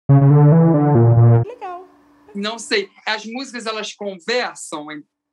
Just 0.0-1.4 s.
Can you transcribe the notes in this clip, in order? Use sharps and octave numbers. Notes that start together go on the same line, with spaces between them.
C#3
C#3
D3
E3
D3
A#2
A#2